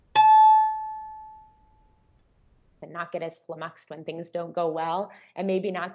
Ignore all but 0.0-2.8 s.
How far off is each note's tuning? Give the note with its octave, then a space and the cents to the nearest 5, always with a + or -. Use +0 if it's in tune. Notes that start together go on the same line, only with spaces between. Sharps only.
A5 -25